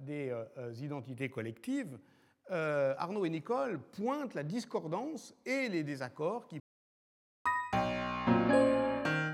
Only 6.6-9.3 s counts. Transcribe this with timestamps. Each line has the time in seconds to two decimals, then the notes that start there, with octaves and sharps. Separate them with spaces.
7.46 B5 D#6 A#6
7.73 B1 G5
8.27 A#2 F#3 C4
8.49 C#4 C5 D5 G#5 G#6
9.05 D#3